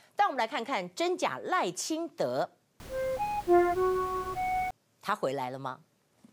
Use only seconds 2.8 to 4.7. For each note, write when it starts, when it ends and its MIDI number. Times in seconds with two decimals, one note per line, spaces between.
2.89 3.17 72
3.18 3.37 80
3.46 3.73 65
3.74 4.32 66
4.35 4.67 78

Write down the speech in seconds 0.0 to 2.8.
但我们来看看真假赖清德，